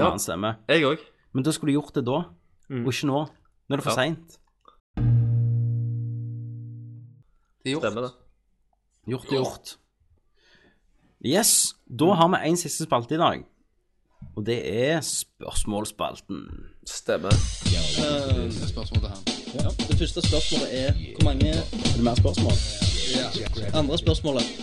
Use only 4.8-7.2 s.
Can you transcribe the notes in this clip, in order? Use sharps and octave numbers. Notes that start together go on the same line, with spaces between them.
A#2 D3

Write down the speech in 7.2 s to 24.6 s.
Det er gjort. Stemmer det. Gjort er gjort. Yes, da har vi en siste spalte i dag. Og det er spørsmålsspalten. Stemmer. spørsmål til han. Ja, det første spørsmålet er hvor mange Er det mer spørsmål? andre spørsmålet?